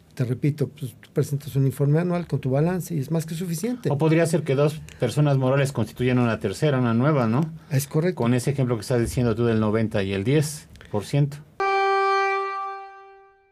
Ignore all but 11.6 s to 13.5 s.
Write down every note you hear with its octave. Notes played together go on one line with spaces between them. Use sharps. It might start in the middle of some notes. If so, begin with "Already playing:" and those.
Already playing: G4